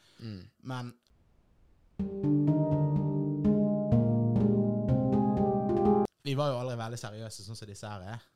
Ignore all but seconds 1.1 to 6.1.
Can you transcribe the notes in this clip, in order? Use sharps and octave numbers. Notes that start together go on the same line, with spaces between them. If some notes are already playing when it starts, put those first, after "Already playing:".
G3
D3 D4
D#3 D#4
D3 D4
G3
G#3
A#2 A#3
G3
G#3
C3 C4
G#3 G#4
G3 G4
F4
G4
G#3 G#4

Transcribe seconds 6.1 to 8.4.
vi var jo aldri veldig seriøse, sånn som disse her er.